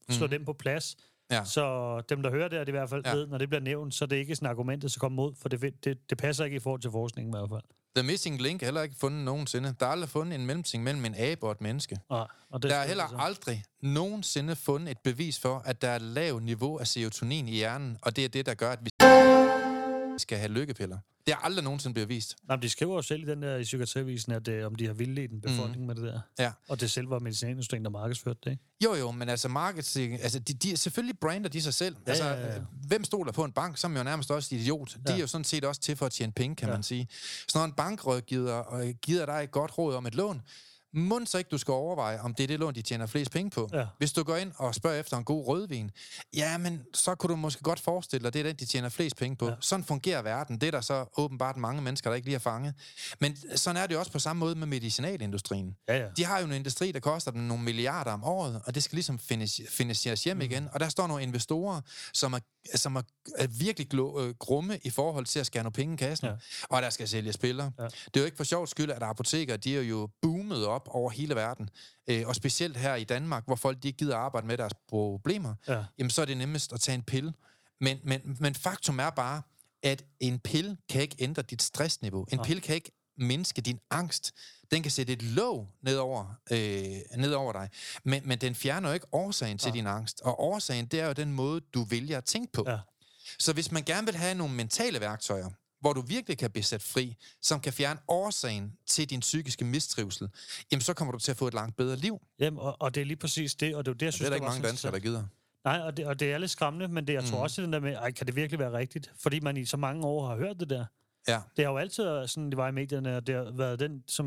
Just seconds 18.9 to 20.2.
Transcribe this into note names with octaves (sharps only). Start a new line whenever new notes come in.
C4 A4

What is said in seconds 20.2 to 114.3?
skal have lykkepiller. Det er aldrig nogensinde blevet vist. Nej, men de skriver jo selv i den der i Psykiatriavisen, at øh, om de har vildledt en befolkning mm. med det der. Ja. Og det selv var medicinindustrien, der markedsførte det, ikke? Jo, jo, men altså marketing, altså de, de, selvfølgelig brander de sig selv. Ja, altså, ja, ja. øh, hvem stoler på en bank, som er jo nærmest også idiot? De Ja. er jo sådan set også til for at tjene penge, kan Ja. man sige. Så når en bankrådgiver øh, giver dig et godt råd om et lån, må så ikke, du skal overveje, om det er det lån, de tjener flest penge på. Ja. Hvis du går ind og spørger efter en god rødvin, ja, men så kunne du måske godt forestille dig, det er den, de tjener flest penge på. Ja. Sådan fungerer verden. Det er der så åbenbart mange mennesker, der ikke lige har fanget. Men sådan er det også på samme måde med medicinalindustrien. Ja, ja. De har jo en industri, der koster dem nogle milliarder om året, og det skal ligesom finansieres hjem mm. igen. Og der står nogle investorer, som er, som er, er virkelig glo- øh, grumme i forhold til at skære nogle penge i kassen. Ja. Ja. Og der skal sælges piller. Ja. Ja. Det er jo ikke for sjovt skyld, at apoteker, de er jo boomet op over hele verden. Øh, og specielt her i Danmark, hvor folk de ikke gider arbejde med deres problemer. Ja. Jamen, så er det nemmest at tage en pille. Men, men, men faktum er bare, at en pille kan ikke ændre dit stressniveau. En pille kan ikke mindske din angst. Den kan sætte et låg ned over, øh, ned over dig. Men, men den fjerner jo ikke årsagen til din angst. Og årsagen, det er jo den måde, du vælger at tænke på. Ja. Så hvis man gerne vil have nogle mentale værktøjer, hvor du virkelig kan blive sat fri, som kan fjerne årsagen til din psykiske mistrivsel, jamen så kommer du til at få et langt bedre liv. Jamen, og, og det er lige præcis det, og det er jo det, jeg synes, Det er der ikke mange danskere, der gider. Nej, og det, og det er lidt skræmmende, men det, jeg tror også, det den der med, ej, kan det virkelig være rigtigt? Fordi man i så mange år har hørt det der. Ja. Det har jo altid sådan, det var i medierne, og det har været den, som